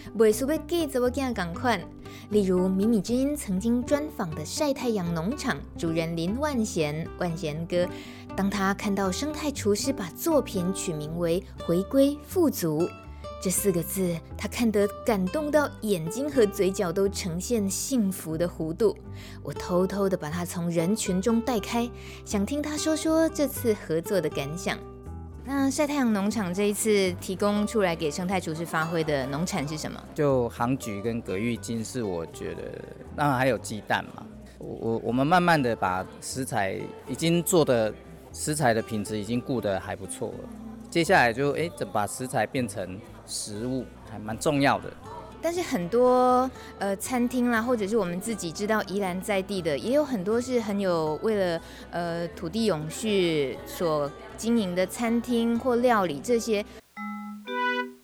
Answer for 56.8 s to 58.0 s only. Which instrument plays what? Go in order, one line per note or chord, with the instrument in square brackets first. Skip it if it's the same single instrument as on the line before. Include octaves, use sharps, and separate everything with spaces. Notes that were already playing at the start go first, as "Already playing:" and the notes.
[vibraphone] G#3 E6
[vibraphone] B3 G4 [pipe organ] B4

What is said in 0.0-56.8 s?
未输要记怎么样赶快？例如，米米之音曾经专访的晒太阳农场主人林万贤，万贤哥，当他看到生态厨师把作品取名为“回归富足”这四个字，他看得感动到眼睛和嘴角都呈现幸福的弧度。我偷偷的把他从人群中带开，想听他说说这次合作的感想。那晒太阳农场这一次提供出来给生态厨师发挥的农产是什么？就杭菊跟葛玉金是我觉得，那还有鸡蛋嘛。我我我们慢慢的把食材已经做的食材的品质已经顾得还不错了，接下来就哎，怎么把食材变成食物，还蛮重要的。但是很多呃餐厅啦，或者是我们自己知道宜兰在地的，也有很多是很有为了呃土地永续所经营的餐厅或料理，这些